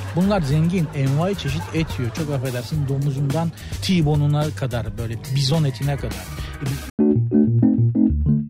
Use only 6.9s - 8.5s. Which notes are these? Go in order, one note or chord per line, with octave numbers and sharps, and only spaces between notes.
A3 D4 F#4
A#2
A3 D4 F#4
A#2
A3 C4 D#4
A#2
A3 C4 D#4
D2
D3 A3